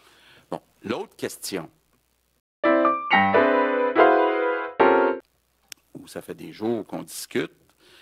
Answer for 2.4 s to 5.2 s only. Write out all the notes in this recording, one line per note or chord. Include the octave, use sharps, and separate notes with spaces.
C4 E4 D5
D6
G2 G5 A#6 B6 C#7 F7
C4 D4 G#4 B4 D5 E5
E4 F#4 G#4 B4 C5 F5
C4 C#4 F4 G4 A4 A#4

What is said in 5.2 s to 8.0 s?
où ça fait des jours qu'on discute,